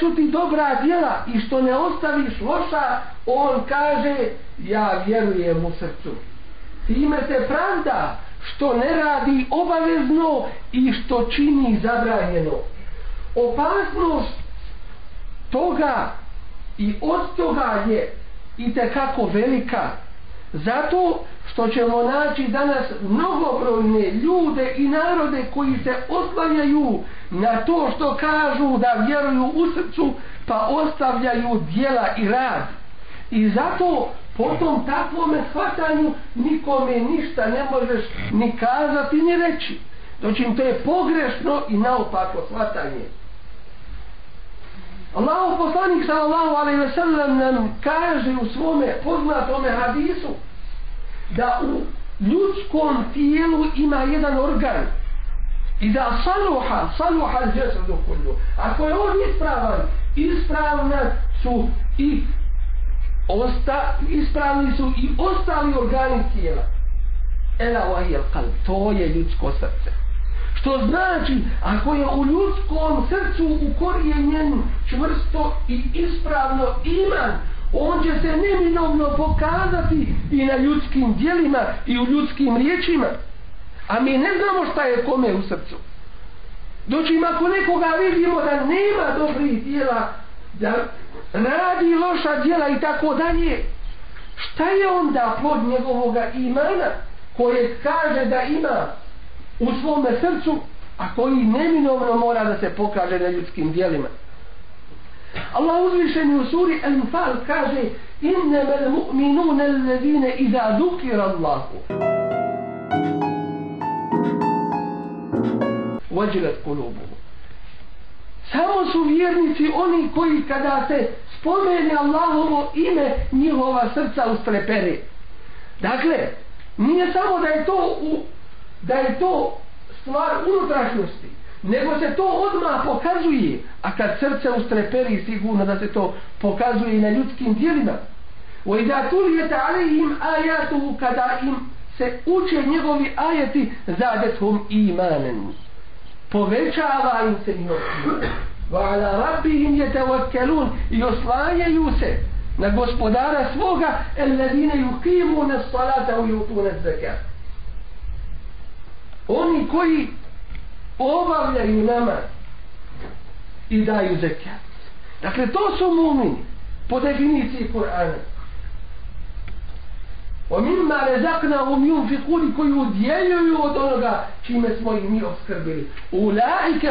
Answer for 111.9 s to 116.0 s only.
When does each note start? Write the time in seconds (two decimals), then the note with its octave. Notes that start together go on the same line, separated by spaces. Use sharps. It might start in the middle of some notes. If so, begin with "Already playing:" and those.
Already playing: E2 B2 G3 B3 D#5
112.01 E5
112.31 F5
112.91 G#1 G2 E3 G#3 F#5
113.21 G#5
113.81 A5
114.11 D#2 D3 F3 G#3 B3 A#5
114.41 A5
114.72 G#5
115.32 B1 A#2 F#3 A3 C4
115.61 C#5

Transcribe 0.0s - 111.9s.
su ti dobra djela i što ne ostaviš loša, on kaže ja vjerujem u srcu. Time se pravda, što ne radi obavezno i što čini zabranjeno. Opasnost toga i od toga je i tekako velika. Zato što ćemo naći danas mnogobrojne ljude i narode koji se oslanjaju na to što kažu da vjeruju u srcu pa ostavljaju dijela i rad. I zato po tom takvome shvatanju nikome ništa ne možeš ni kazati ni reći. Dočim to je pogrešno i naopako shvatanje. Allahu poslanik sallallahu alejhi ve sellem nam kaže u svome poznatome hadisu da u ljudskom tijelu ima jedan organ i da saluha, saluha džesadu kullu. Ako je on ispravan, ispravna su i osta, ispravni su i ostali organi tijela. ela vahijel kalb to je ljudsko srce što znači ako je u ljudskom srcu ukorijenjen čvrsto i ispravno iman on će se neminovno pokazati i na ljudskim dijelima i u ljudskim riječima. A mi ne znamo šta je kome u srcu. Doći ako nekoga vidimo da nema dobrih dijela da radi loša dijela i tako dalje šta je onda plod njegovog imana koje kaže da ima u svome srcu a koji neminovno mora da se pokaže na ljudskim dijelima Allah uzvišeni u suri Al-Fal kaže innama al-mu'minuna alladhina idha dhukira Allahu